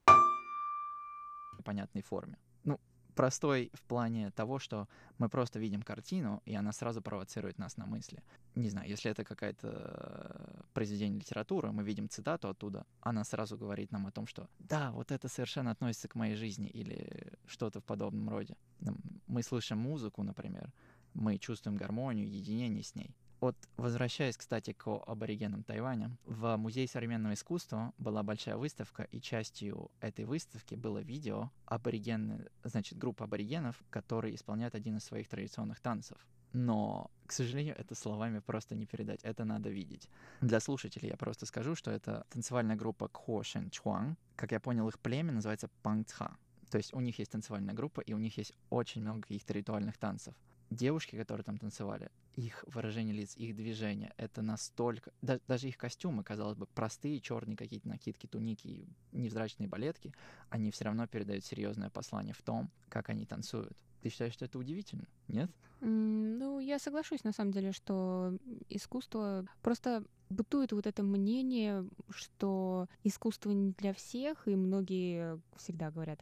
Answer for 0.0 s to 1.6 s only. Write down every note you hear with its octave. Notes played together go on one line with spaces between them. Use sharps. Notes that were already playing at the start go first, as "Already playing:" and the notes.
D6